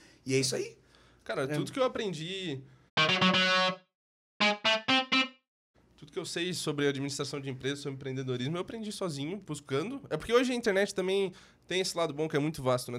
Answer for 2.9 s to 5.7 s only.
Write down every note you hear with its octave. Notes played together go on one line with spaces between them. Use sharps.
D#3
F#3
F#3
F#3
G#3
A3
C4
C4